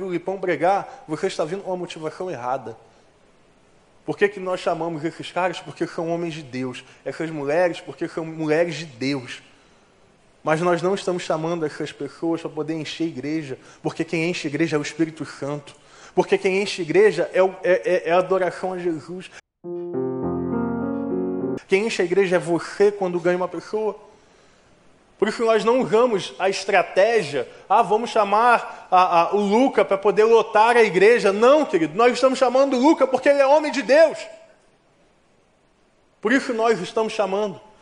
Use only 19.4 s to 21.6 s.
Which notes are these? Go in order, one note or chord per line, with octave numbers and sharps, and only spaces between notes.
F3
C3
F2
A#3
C#4
F#3
C3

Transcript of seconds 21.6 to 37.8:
Quem enche a igreja é você quando ganha uma pessoa. Por isso nós não usamos a estratégia, ah, vamos chamar a, a, o Luca para poder lotar a igreja. Não, querido, nós estamos chamando o Luca porque ele é homem de Deus. Por isso nós estamos chamando.